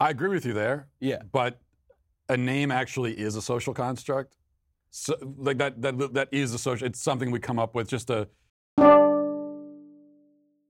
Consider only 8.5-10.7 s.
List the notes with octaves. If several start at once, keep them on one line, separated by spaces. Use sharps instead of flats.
D4 D5